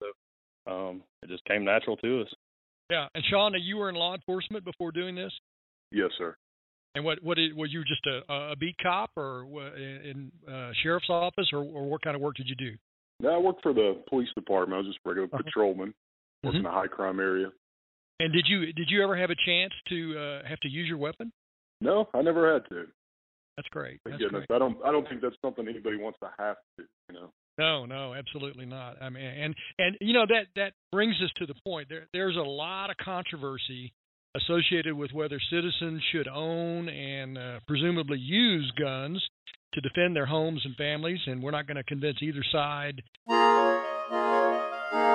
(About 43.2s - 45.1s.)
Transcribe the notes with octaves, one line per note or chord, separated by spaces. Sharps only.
A#3 F4 G#4 A#5
C#5
D#5
A#3 F4 G#4 D#5
C#5
D#5
F5
A#3 D#4 G#4